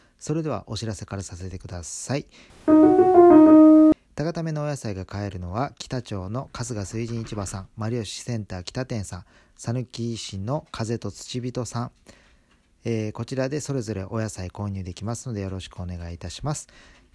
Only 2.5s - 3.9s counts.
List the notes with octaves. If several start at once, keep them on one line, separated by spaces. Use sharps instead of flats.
D#4
F#4
F#4
F4
D#4
D#4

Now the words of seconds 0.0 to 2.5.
それではお知らせからさせてください。